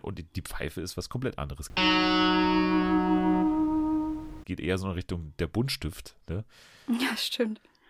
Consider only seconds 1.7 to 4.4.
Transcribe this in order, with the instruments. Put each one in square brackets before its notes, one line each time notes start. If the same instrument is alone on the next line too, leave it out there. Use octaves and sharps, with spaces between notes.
[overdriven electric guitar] F#3 [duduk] D#4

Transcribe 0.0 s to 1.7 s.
Und die, die, Pfeife ist was komplett anderes.